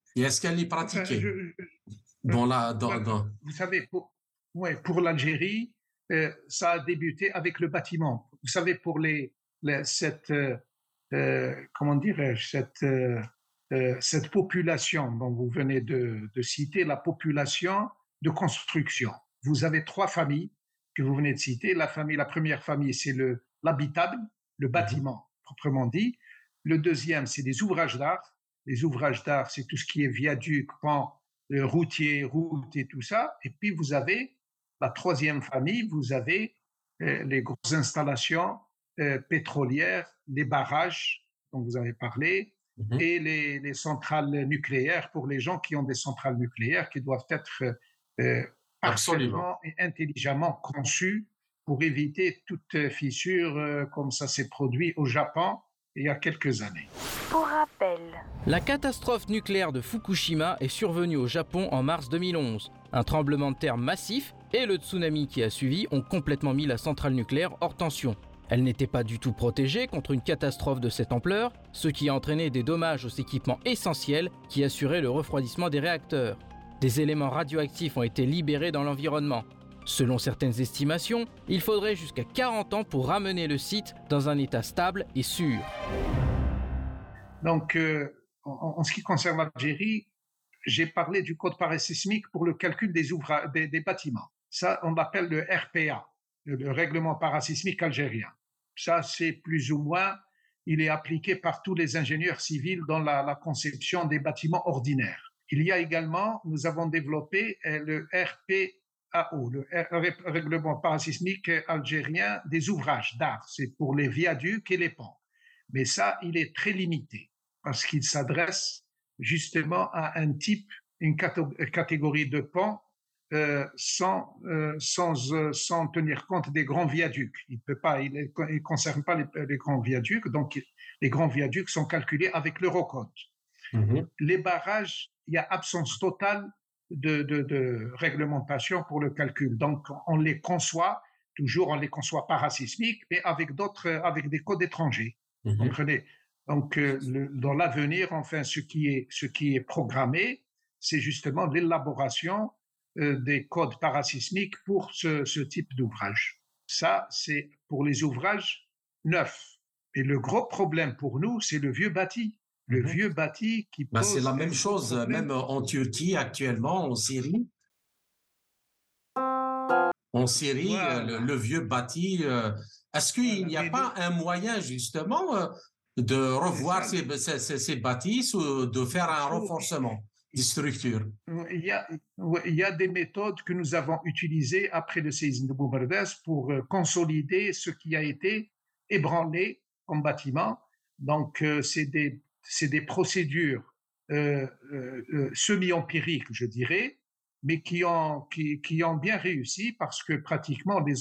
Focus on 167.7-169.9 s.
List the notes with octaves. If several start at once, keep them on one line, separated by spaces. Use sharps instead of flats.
C4
F3 B3 F5 G#5